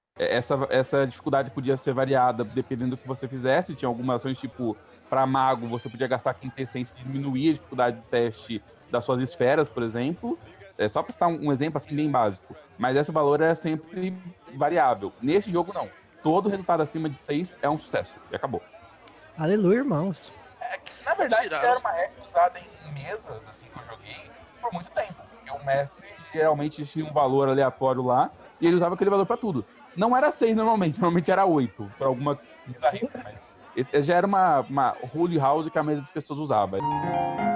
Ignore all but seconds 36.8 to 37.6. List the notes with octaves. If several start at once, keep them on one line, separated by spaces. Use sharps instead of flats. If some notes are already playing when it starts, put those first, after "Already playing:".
Already playing: D3 A#5
G#5
F3 F5
G5
G#3 F5